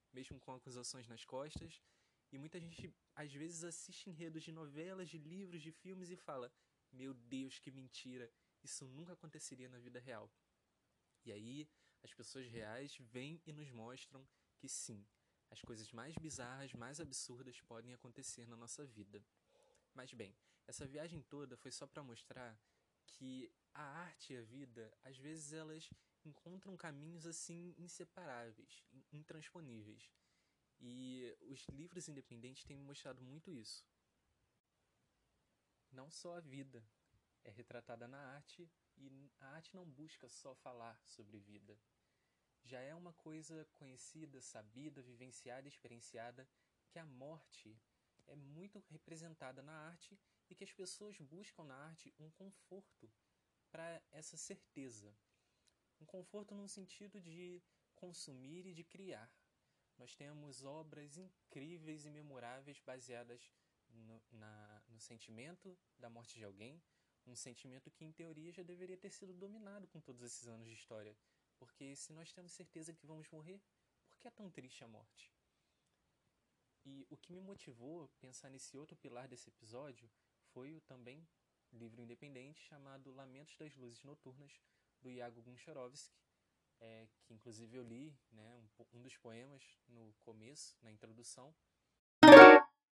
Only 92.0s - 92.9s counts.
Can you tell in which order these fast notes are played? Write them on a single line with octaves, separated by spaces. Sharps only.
D#4 D4 C#5 A#4 F#4